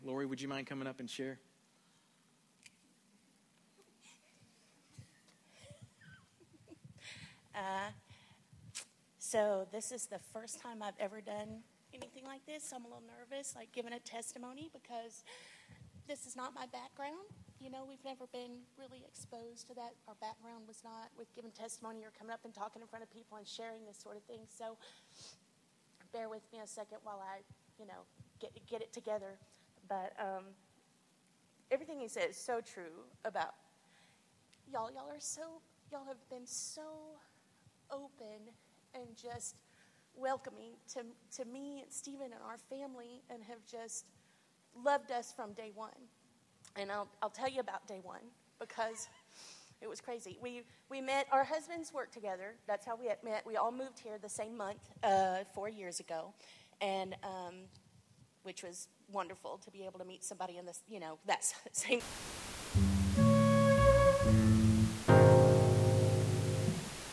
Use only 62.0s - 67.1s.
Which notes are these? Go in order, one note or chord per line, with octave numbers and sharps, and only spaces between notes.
E2 G2 G3
A#2 D#3 A3 C#5
A#1
G#1 F2 A2
G#1 F#2 B2 D#3 C4 A#4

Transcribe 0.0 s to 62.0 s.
Lori, would you mind coming up and share? Uh, so this is the first time I've ever done anything like this. I'm a little nervous, like giving a testimony because this is not my background. You know, we've never been really exposed to that. Our background was not with giving testimony or coming up and talking in front of people and sharing this sort of thing. So bear with me a second while I, you know, get, get it together. But um, everything he said is so true about y'all. Y'all are so, y'all have been so open and just welcoming to, to me and Stephen and our family and have just loved us from day one. And I'll, I'll tell you about day one because it was crazy. We, we met, our husbands worked together. That's how we met. We all moved here the same month, uh, four years ago, and um, which was wonderful to be able to meet somebody in this, you know, that same